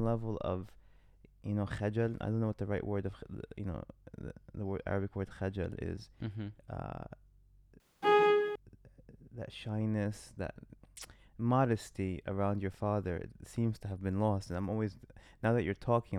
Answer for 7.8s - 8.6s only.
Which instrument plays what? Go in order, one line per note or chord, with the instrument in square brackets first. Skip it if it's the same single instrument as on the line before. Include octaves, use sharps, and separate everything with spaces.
[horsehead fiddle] G#4